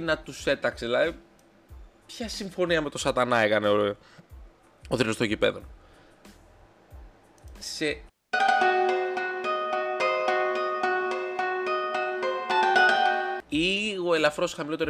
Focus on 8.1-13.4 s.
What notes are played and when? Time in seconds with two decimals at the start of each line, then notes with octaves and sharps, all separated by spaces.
8.33 D#5 F#5
8.40 G5
8.48 F#5
8.61 F#4
8.89 C5
9.17 F#4
9.44 D#5
9.73 F#4
10.00 C5 D#5
10.28 F#4
10.55 D#5
10.83 F#4
11.11 C5
11.39 F#4
11.66 D#5
11.94 F#4
12.22 C5
12.50 F#4 A5
12.63 G5
12.76 D#5 F#5
12.89 G5
13.05 F#4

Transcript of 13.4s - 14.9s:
λίγο ελαφρώς χαμηλότερο